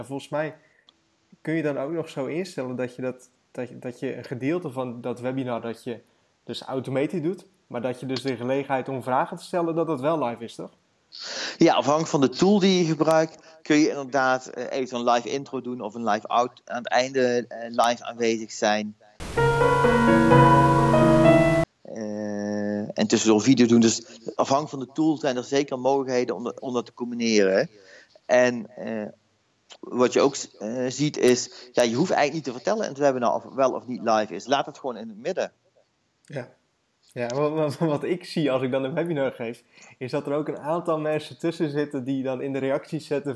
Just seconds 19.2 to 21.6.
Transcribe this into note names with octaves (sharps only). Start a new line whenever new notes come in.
C#3 A#4
C#4 B4
A#3 B4
E3 C#5
C#3 B4
C#4
A#3
D#5
E3
D#3 E5